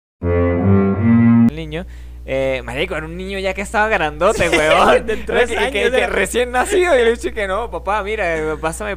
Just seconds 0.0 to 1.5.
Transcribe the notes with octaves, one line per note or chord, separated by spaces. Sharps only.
F2
G2
A#2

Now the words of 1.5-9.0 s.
el niño. Eh, marico, era un niño ya que estaba grandote, weón. de tres años, que, recién nacido. Y le dije que no, papá, mira, pásame